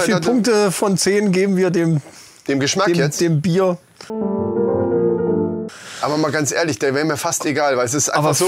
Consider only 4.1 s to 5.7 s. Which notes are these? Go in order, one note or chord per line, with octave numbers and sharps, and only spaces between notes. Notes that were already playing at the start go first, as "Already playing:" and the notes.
Already playing: A3 A4
G3
A#2
G3 A#3 A#4
C4 C5
A#2
A#3 A#4
F3 A#3 A#4
F3 A4
A#4
G2 A3 A4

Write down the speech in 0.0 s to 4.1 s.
viele. Punkte von 10 geben wir dem, Dem Geschmack dem, jetzt. dem Bier?